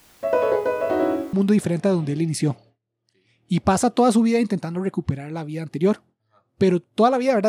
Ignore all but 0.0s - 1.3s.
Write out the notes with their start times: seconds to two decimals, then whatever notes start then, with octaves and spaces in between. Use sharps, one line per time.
0.23 C#5 E5
0.33 B4 D#5
0.42 A4 C#5
0.51 G#4 B4
0.66 B4 D#5
0.80 C#5 E5
0.90 D#4 F#4
0.99 C#4 E4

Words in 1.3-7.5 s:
mundo diferente a donde él inició. Y pasa toda su vida intentando recuperar la vida anterior. Pero toda la vida, ¿verdad?